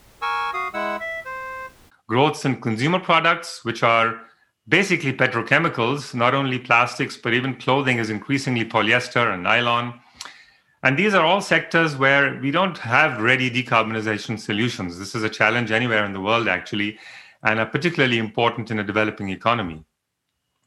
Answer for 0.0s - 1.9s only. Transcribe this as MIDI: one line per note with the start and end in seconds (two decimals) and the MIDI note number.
0.22 0.51 70
0.22 0.51 80
0.22 0.51 85
0.22 0.51 88
0.54 0.68 66
0.54 0.68 77
0.54 0.68 87
0.74 0.96 56
0.74 0.96 64
0.74 0.96 78
0.74 0.96 88
1.00 1.20 76
1.25 1.66 72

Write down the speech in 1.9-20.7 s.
growths in consumer products, which are basically petrochemicals, not only plastics, but even clothing is increasingly polyester and nylon. And these are all sectors where we don't have ready decarbonization solutions. This is a challenge anywhere in the world, actually, and are particularly important in a developing economy.